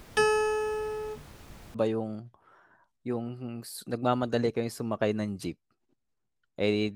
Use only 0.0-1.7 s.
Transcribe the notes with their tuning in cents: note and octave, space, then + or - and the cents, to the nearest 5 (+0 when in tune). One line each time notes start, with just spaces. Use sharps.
A4 -45